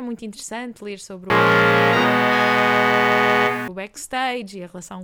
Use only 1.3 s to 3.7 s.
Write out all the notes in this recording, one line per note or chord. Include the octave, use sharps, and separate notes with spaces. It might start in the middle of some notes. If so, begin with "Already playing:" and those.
Already playing: A#2 F3 G#3 C#4
B2 G#3 B3 A#5
G#5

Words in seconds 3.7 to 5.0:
o backstage e a relação